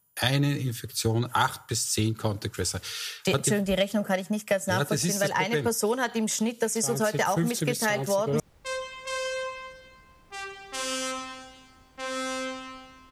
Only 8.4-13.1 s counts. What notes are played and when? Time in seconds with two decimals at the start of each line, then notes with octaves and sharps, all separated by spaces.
8.65 C5
9.06 C5
10.32 G4
10.73 C4
11.99 C4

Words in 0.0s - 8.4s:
eine Infektion acht bis zehn Contact Tracer. Die, Entschuldigung, die Rechnung kann ich nicht ganz nachvollziehen, ja, weil eine Person hat im Schnitt, das ist uns heute auch mitgeteilt 20, worden, oder?